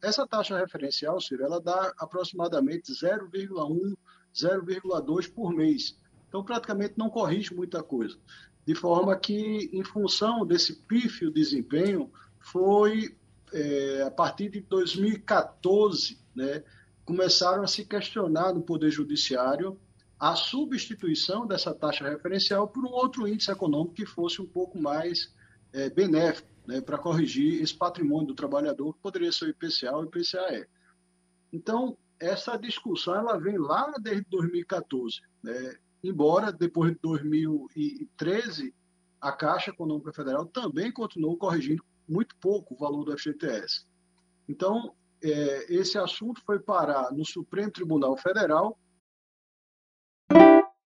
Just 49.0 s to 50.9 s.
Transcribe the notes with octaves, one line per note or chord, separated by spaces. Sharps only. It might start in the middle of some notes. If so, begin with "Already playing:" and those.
D4 E4 G4